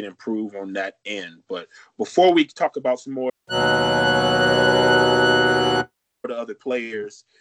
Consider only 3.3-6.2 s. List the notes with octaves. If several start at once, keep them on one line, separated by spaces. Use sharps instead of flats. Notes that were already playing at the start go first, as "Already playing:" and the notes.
D#2 B2 F#3 F#6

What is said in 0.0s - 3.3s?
improve on that end. But before we talk about some more